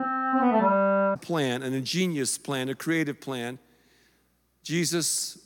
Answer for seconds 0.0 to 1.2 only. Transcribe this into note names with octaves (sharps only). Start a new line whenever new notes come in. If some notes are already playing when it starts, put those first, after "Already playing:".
Already playing: C4
C4
B3
A3
G3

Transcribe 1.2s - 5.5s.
plan, an ingenious plan, a creative plan. Jesus